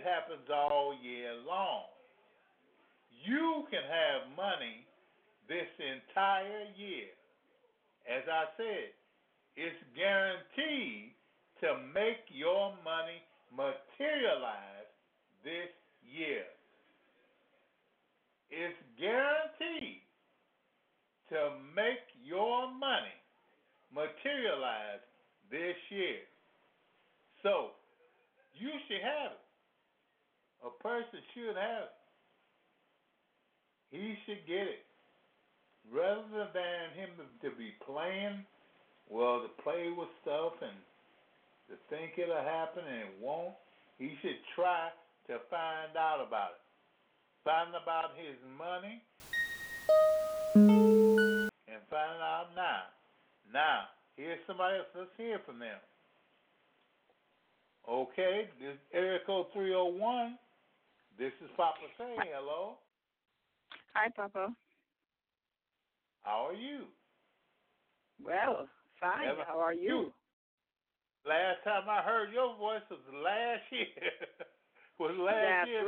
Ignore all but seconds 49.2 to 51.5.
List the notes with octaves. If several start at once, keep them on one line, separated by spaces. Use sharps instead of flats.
A#6
D#5
G#3
A4
F#6